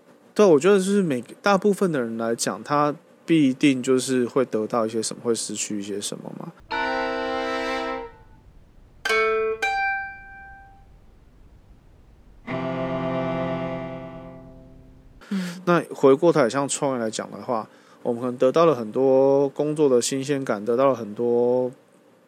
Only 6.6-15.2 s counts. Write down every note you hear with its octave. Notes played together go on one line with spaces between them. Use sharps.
C4 E4 A#4 A5 F#6
A3 G6
G5
C3 E3 F3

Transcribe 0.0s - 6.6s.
对，我觉得就是每大部分的人来讲，他必定就是会得到一些什么，会失去一些什么嘛。